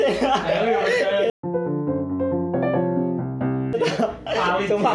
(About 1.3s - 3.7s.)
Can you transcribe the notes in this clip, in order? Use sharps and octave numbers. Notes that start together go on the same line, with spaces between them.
F3
B4
D3
F#2 C5
F#2
C5
F3
C2 C#5
D5
F3 C#5
C3
C2
C2